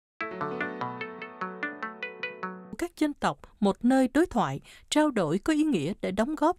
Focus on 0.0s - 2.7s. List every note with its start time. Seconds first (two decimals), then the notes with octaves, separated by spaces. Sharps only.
0.21 A3 E4
0.31 F#3
0.41 D3 A3
0.51 B3
0.61 A3 D4
0.81 B2
1.01 A4
1.22 A4
1.41 F#3
1.63 D4
1.83 A3
2.03 B4
2.23 B4
2.43 F#3